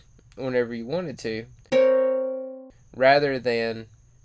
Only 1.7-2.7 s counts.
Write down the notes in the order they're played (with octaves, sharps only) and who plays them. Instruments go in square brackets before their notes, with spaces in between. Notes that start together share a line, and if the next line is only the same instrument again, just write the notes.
[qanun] C4 A#4 C#5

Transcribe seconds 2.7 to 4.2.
rather than